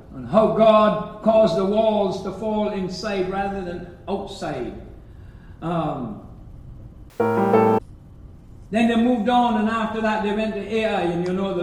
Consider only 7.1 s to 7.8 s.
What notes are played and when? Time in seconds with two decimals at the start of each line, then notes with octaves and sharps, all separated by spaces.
7.20 A2 A#4
7.37 G3
7.53 A2 A4